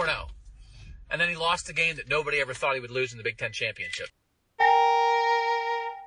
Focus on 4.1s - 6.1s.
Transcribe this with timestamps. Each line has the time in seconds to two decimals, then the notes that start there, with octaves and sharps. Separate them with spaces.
4.60 A#4 G5 G#5 A#6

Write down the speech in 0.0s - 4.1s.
0. And then he lost a game that nobody ever thought he would lose in the Big Ten championship.